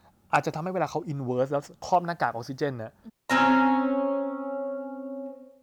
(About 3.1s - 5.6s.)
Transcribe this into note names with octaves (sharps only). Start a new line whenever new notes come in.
C4 C#4 A#5